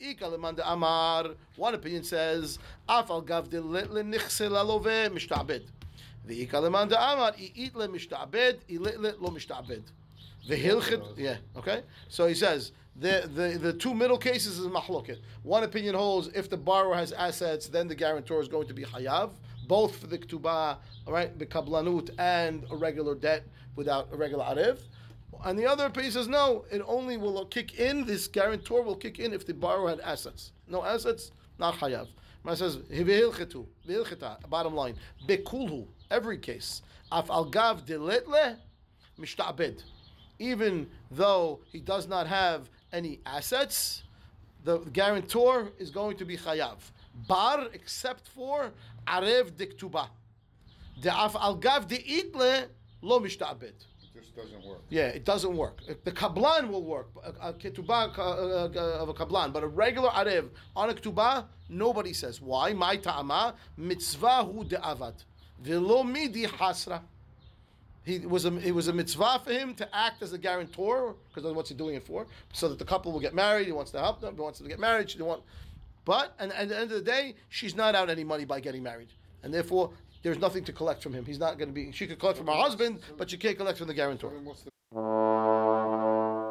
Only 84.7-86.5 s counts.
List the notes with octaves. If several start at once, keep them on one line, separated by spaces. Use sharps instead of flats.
A2
A2